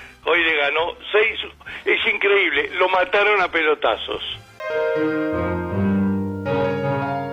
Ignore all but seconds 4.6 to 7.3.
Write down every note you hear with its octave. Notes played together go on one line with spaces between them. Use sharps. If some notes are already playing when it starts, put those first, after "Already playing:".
Already playing: C5 D#5
A#4
D#3 A#4
F2 F3
G2 G3
C#3 C#4 A#4
C#5
C#3 C#4
F5